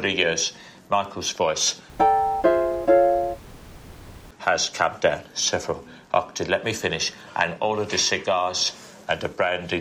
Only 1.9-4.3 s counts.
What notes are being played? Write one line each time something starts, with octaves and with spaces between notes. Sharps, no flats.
A4 D5 G5 A#5
F4 G#4 C5 E5
F4 A4 C#5 F5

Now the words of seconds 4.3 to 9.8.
has come down several octaves. Let me finish. And all of the cigars and the brandy